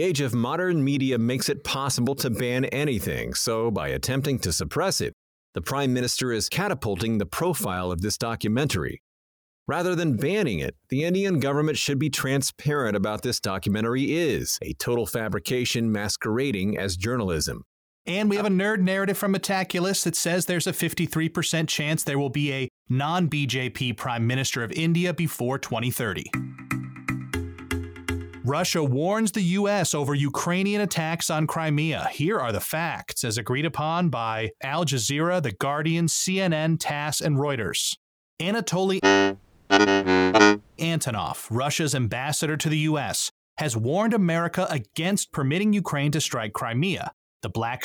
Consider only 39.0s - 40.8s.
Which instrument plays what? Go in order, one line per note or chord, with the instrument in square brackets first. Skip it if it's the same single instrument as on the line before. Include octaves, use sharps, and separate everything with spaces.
[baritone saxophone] G2
G2
G#2
G2
F#2
A2
G#2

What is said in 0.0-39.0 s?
age of modern media makes it possible to ban anything, so by attempting to suppress it, the Prime Minister is catapulting the profile of this documentary. Rather than banning it, the Indian government should be transparent about this documentary is a total fabrication masquerading as journalism. And we have a nerd narrative from Metaculus that says there's a 53% chance there will be a non BJP Prime Minister of India before 2030. Russia warns the U.S. over Ukrainian attacks on Crimea. Here are the facts, as agreed upon by Al Jazeera, The Guardian, CNN, TASS, and Reuters. Anatoly